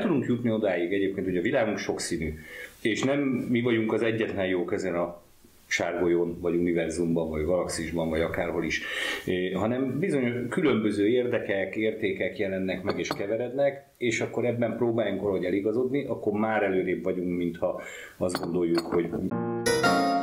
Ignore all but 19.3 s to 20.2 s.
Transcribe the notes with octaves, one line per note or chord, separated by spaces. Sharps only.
A#2 F3
C2 A#4 B4 B5
F#3 A3 C4 C#4 D#4 F5